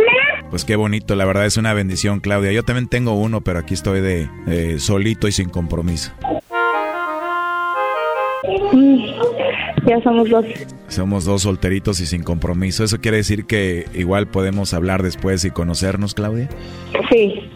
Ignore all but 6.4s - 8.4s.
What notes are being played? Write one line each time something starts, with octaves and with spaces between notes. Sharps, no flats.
F4 A#4
D#4 G#4
F4
D#4
F4
G#4 C5
A#4 D#5
G#4 C5